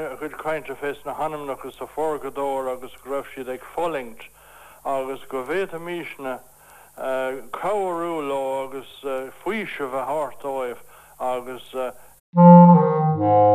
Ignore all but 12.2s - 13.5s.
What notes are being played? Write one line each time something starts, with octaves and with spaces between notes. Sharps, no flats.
F3
F3
D#3
G#2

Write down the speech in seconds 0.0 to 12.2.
chud caiinte fés na hanamnachas sa forgadóir agus gribh siad ag folingt agus go bhéit a míisna cabharú lá agus faoise bheith hátáibh agus